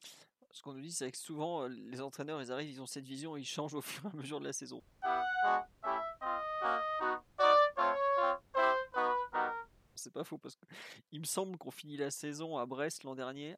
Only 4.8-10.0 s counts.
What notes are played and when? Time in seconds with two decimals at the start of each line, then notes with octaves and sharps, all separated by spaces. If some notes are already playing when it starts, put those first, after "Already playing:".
5.04 B3 E4 G4 F#5
5.43 G#3 B3 D4 F#4
5.82 A3 C#4 E4 G4 E5
6.20 C4 F4 D#5
6.60 A#3 C#4 F#4
7.00 B3 D#4 F#4
7.38 B3 D#4 F#4 D5
7.77 A3 C4 F4 C#5
8.16 C4 F4
8.54 C4 E4 G4 C5
8.94 B3 D#4 F#4 B4
9.32 G3 B3 D#4 F#4 A#4